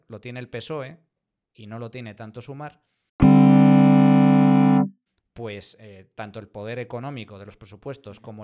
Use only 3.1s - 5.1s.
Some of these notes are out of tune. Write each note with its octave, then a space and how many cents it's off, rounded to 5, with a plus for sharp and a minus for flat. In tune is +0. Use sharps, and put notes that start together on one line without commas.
D3 +0 G3 +0 C4 +0